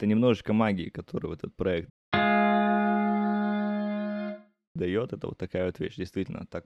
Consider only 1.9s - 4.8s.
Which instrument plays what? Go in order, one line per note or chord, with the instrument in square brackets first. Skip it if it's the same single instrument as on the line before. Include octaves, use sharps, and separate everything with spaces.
[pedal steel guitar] G#3 F4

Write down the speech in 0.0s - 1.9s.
немножечко магии, которую этот проект